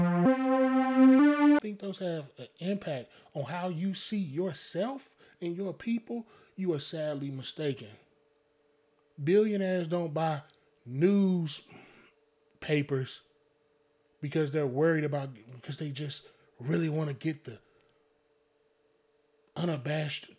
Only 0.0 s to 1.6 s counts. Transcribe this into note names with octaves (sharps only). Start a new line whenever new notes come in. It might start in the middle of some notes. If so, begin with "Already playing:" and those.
Already playing: F3
C4
D4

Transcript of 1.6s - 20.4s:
think those have an impact on how you see yourself and your people, you are sadly mistaken. Billionaires don't buy news papers because they're worried about because they just really want to get the unabashed